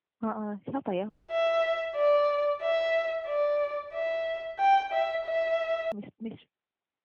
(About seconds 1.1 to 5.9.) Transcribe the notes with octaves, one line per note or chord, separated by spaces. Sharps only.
E5
D5
E5
D5
E5
G5
E5
E5